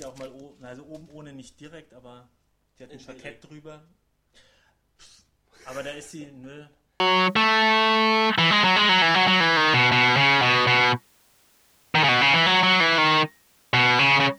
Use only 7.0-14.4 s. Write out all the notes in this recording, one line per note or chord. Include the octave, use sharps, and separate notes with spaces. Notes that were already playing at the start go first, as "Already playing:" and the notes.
Already playing: F#3
A3
E3
G#3
F#3
G#3
F#3
E3
F#3
F#3
E3
D#3
B2
B2
C#3
B2
B2
D#3
C#3
B2
C#3
E3
F#3
F#3
E3
D#3
B2
C#3
C#3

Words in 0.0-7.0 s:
sie auch mal oben, also oben ohne nicht direkt, aber sie hat ein. Jackett drüber. Aber da ist sie, nö,